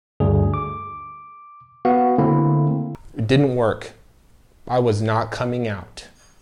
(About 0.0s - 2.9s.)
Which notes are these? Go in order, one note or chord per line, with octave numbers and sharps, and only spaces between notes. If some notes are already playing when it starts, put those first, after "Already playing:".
D2 G2 G#4
D6
B3 F#4 F5
D3 A3 A#3 C4 E4